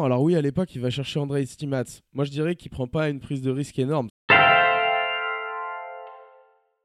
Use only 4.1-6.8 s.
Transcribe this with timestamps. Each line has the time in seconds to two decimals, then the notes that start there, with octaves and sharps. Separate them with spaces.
4.30 A4 C5 E5 F5 G5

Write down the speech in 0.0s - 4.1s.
Alors oui, à l'époque, il va chercher André Stimats. Moi, je dirais qu'il prend pas une prise de risque énorme.